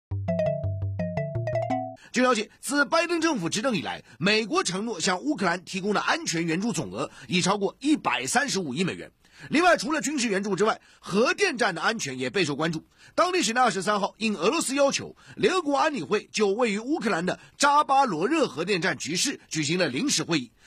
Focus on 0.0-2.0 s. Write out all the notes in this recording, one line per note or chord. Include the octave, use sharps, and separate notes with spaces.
G2
F3 E5
D#5
D3 E5
G2
G2
F3 D#5
D3 E5
A#2
D#5
A#2 E5
F5
C4 E5 F#5